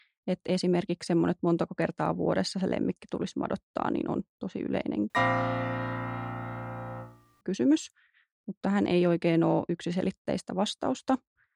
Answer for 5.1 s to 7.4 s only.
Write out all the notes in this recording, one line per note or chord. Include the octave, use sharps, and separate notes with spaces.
A#1 C4 F5 B5 D6 A#6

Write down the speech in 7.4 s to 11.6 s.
kysymys. Mutta tähän ei oikein ole yksiselitteistä vastausta.